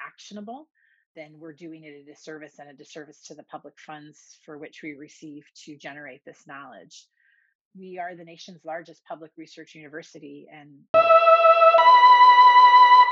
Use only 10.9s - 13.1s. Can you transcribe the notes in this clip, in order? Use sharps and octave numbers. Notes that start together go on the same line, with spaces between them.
E5
B5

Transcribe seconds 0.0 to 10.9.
actionable, then we're doing it a disservice and a disservice to the public funds for which we receive to generate this knowledge. We are the nation's largest public research university, and